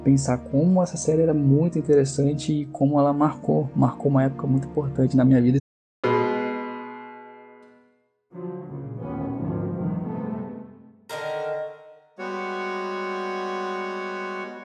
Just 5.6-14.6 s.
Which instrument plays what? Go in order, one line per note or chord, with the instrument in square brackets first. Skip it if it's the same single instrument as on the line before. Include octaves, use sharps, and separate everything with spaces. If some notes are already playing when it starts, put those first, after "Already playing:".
[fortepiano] B2 G#3
[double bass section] D3 F3 F#3
C#2 A#2 C#3
A1 D#2 A#2 B3 C#4
G#1 D2 D#3 F3
F1 C2 G2 C3 D#3 E3
G2 C3 G#3 A3 B3
[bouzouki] D3 D#3 A#3 A#4
[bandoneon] G3 G#3 B3 F#4 C#5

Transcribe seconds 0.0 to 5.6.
pensar como essa série era muito interessante e como ela marcou, marcou uma época muito importante na minha vida e